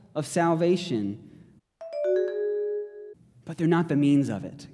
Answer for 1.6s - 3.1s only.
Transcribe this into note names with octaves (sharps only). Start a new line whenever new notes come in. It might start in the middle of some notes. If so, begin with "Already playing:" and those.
E5
D5
F#4
G#4
G#4